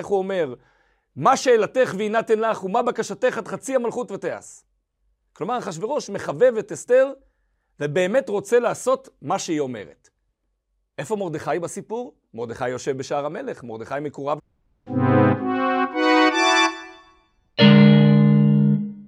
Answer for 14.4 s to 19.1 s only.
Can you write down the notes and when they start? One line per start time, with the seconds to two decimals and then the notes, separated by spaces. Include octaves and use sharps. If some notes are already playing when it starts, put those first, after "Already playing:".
14.89 G#2 C3 B3 C4
15.39 C4 F#4
15.93 D#4 F#4 B4 F#5
16.31 E4 F#4 A5 D6
17.59 D3 G#3 D4 A#4 D5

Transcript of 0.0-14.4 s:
איך הוא אומר? מה שאלתך ויינתן לך, ומה בקשתך עד חצי המלכות ותיעש. כלומר, אחשורוש מחבב את אסתר, ובאמת רוצה לעשות מה שהיא אומרת. איפה מרדכי בסיפור? מרדכי יושב בשער המלך, מרדכי מקורב